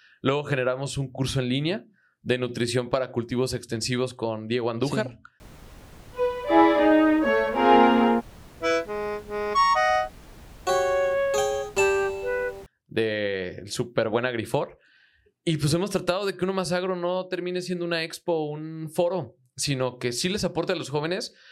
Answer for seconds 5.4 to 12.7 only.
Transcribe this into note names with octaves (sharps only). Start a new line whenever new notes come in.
B4
E4 G#4 D5
D#4
A3 C#5
A#3 C4 F4 G#4 A#4
E4 B4
G#3
G#3
A#5 C#6
D#5 F#5
F#4 G4 C#5
G#4 G5
G3 G4 A5
B4